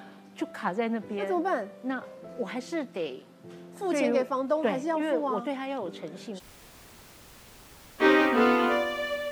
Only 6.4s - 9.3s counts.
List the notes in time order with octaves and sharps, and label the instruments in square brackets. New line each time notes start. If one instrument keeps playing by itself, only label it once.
[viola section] C4 C#4 D#4 G4
B3 F4 A4
D5